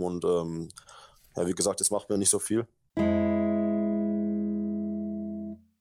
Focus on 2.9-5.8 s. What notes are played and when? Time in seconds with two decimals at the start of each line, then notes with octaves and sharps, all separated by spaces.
2.97 F2 G#3 E4